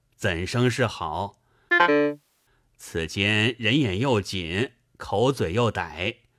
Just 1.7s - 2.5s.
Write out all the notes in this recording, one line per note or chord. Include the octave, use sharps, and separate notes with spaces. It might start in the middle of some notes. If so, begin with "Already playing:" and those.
F4
F3
D3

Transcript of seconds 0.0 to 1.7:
怎生是好？